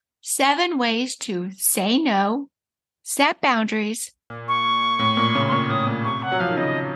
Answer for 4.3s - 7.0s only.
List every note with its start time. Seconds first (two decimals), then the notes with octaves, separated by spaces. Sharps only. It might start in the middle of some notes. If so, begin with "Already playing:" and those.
Already playing: A#2
4.48 C#6
4.99 A2
5.17 A#2
5.35 C#3
5.48 C6
5.52 A#2 C#6
5.70 A2 D#6
5.87 A#2
6.05 C3 C#6
6.23 F#5
6.32 F#3
6.40 F3 F5
6.48 D#3
6.57 C#3 D#5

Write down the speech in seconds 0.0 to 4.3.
Seven ways to say no, set boundaries,